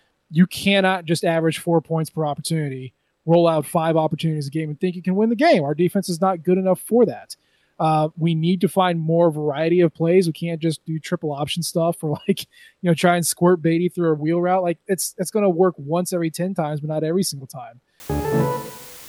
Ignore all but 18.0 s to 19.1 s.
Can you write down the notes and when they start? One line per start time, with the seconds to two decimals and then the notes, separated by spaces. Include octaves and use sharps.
18.09 D2 G#4
18.25 A4
18.32 C#3 E3 A3
18.40 B4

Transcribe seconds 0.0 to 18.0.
You cannot just average four points per opportunity, roll out five opportunities a game, and think you can win the game. Our defense is not good enough for that. Uh, we need to find more variety of plays. We can't just do triple option stuff or like, you know, try and squirt Badie through a wheel route. Like it's it's going to work once every 10 times, but not every single time.